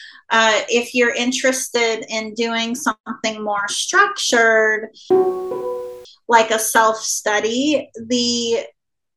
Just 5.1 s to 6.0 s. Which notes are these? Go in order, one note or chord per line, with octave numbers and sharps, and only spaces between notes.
F#4
B4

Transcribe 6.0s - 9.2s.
like a self study, the